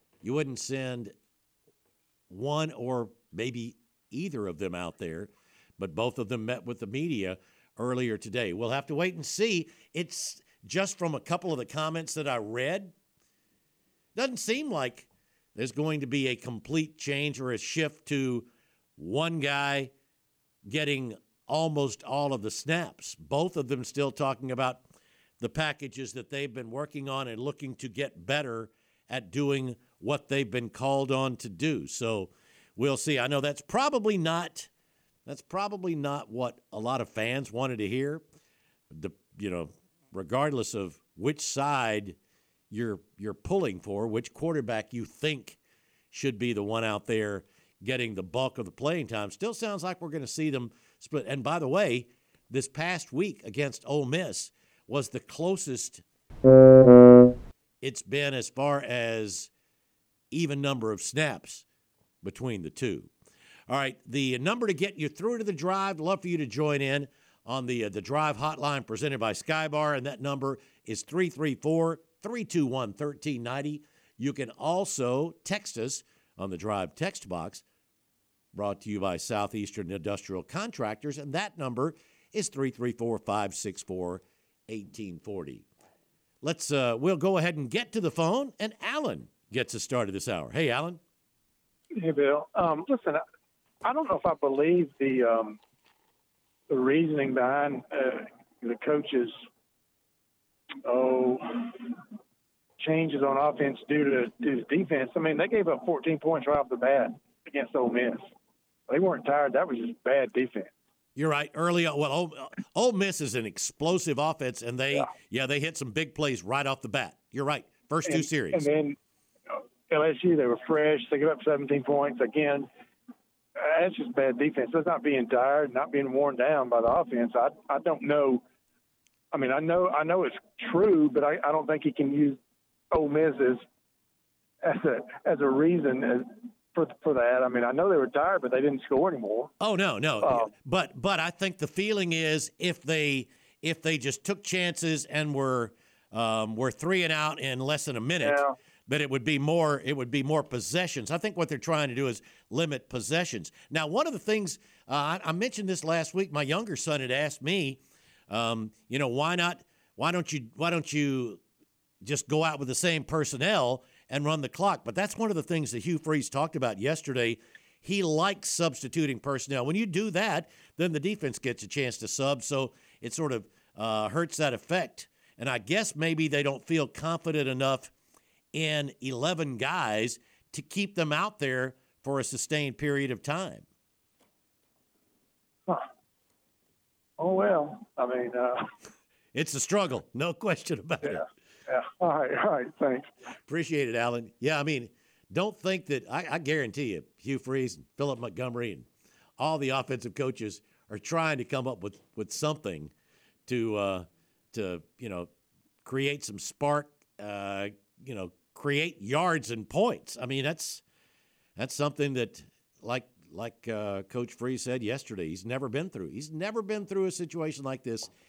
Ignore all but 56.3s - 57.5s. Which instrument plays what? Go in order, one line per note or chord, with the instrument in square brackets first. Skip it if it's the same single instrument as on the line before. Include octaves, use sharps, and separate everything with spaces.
[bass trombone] C3
B2